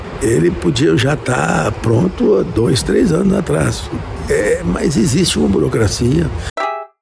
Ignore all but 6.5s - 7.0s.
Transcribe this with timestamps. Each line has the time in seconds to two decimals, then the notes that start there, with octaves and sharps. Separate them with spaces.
6.57 E5
6.60 G4
6.63 G#4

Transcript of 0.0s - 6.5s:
ele podia já estar tá pronto há dois, três anos atrás. É, mas existe uma burocracia,